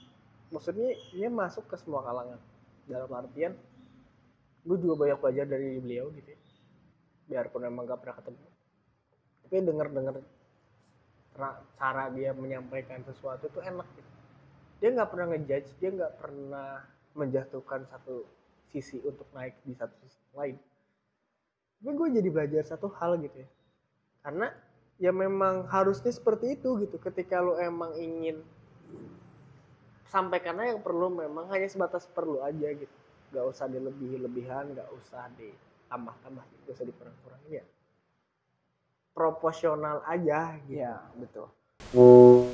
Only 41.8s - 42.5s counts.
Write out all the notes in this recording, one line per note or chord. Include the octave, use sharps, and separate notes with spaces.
B2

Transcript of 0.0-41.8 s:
maksudnya dia masuk ke semua kalangan. Dalam artian gue juga banyak belajar dari beliau gitu ya. Biarpun emang gak pernah ketemu. Tapi denger-denger ra- cara dia menyampaikan sesuatu tuh enak gitu. Dia nggak pernah ngejudge, dia nggak pernah menjatuhkan satu sisi untuk naik di satu sisi lain tapi gue jadi belajar satu hal gitu ya karena ya memang harusnya seperti itu gitu ketika lo emang ingin sampaikan aja yang perlu memang hanya sebatas perlu aja gitu gak usah dilebih-lebihan gak usah ditambah-tambah gak usah dikurang-kurangin ya. Proporsional aja gitu. Iya, betul.